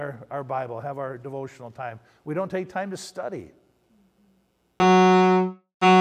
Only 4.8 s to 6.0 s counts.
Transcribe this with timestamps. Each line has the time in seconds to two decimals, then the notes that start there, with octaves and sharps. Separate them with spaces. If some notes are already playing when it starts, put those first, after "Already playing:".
Already playing: F#3
5.82 F#3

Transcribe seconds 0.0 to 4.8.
our, our Bible, have our devotional time. We don't take time to study.